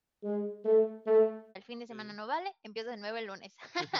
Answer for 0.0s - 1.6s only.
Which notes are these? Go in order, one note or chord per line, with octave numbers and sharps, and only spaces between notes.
G#3
A3
A3